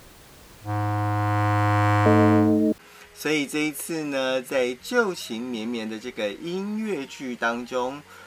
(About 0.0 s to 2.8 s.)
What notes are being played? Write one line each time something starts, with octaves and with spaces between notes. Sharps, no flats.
G#2
A3 D#4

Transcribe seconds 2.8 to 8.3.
所以这一次呢，在旧情绵绵的这个音乐剧当中，